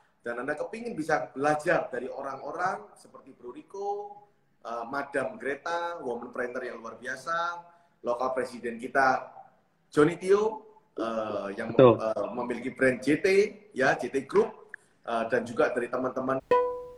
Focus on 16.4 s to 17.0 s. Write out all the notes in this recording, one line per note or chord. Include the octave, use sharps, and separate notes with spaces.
B4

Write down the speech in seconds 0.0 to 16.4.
dan Anda kepingin bisa belajar dari orang-orang seperti Bro Riko, uh, Madam Greta, woman printer yang luar biasa, lokal presiden kita Johnny Tio uh, yang uh, memiliki brand JT ya JT Group uh, dan juga dari teman-teman